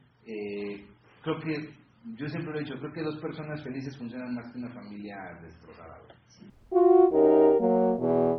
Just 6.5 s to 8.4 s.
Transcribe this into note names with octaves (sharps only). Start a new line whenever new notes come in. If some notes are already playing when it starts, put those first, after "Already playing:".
F4 F#4
F#2 D#4 G4 A#4
F#3 A#3
E2 B2